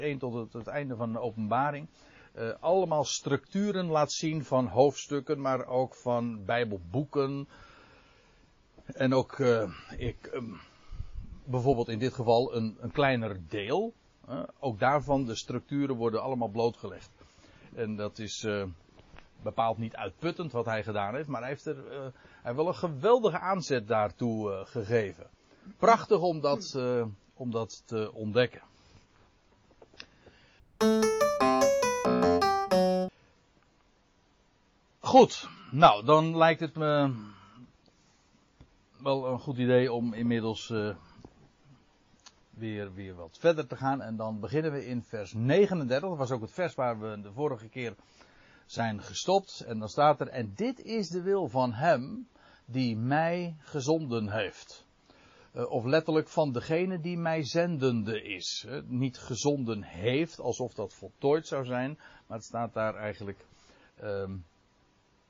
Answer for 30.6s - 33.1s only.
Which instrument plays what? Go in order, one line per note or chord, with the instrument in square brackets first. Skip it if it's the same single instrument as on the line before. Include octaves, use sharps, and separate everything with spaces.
[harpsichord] A3
A4
D5
C3
C#5
B4
B1
F2
G4
F#3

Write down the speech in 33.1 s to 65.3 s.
Goed, nou dan lijkt het me wel een goed idee om inmiddels weer, weer wat verder te gaan. En dan beginnen we in vers 39. Dat was ook het vers waar we de vorige keer zijn gestopt. En dan staat er, en dit is de wil van hem die mij gezonden heeft. Uh, of letterlijk van degene die mij zendende is. Uh, niet gezonden heeft, alsof dat voltooid zou zijn. Maar het staat daar eigenlijk. Uh,